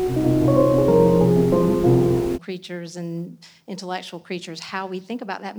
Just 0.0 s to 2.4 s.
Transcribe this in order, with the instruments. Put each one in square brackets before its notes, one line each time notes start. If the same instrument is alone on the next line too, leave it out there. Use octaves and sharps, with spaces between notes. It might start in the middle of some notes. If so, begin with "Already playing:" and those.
Already playing: [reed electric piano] F#4
[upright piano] C2
[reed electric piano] D#4
[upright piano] C2 [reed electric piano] F4
[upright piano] C2
[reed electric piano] C#5
[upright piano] C3 [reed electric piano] C5
[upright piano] C2
[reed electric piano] G#4
[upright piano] F3 [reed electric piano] A#4
[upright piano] F3
[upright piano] C2 [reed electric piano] G#4
[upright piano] C3
[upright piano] F3 [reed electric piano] C5
[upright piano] F3
[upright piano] C2 [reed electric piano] F4
[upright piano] C3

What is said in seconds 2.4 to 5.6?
creatures and intellectual creatures, how we think about that